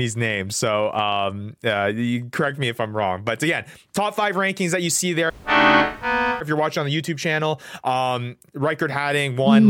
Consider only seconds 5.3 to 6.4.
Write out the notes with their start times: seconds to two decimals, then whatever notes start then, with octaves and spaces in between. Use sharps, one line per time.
5.47 C#3 A3 D4 D#4 F#4 G4
6.02 A#3 B3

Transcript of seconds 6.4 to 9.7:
If you're watching on the YouTube channel, um, Riekert Hattingh one, mm.